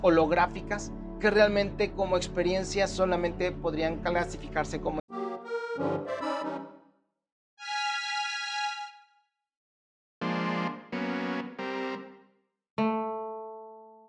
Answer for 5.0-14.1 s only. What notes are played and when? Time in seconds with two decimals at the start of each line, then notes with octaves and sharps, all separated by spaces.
5.11 F#3 A#3 G4
5.44 A#4
5.77 G2 D3 E3 F3 G3 C#4
6.06 C5 D5 E5
6.21 C#4 D#4 D5 B5 E6
6.42 E3 G3 C#4 D#4
7.57 G#5 F6 B6
10.21 F3 G#3 A#3 D4 C5
10.92 F#3 A#3 B3 C#4
11.59 G3 C4 A#4
12.78 A3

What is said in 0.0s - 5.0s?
holográficas que realmente como experiencias solamente podrían clasificarse como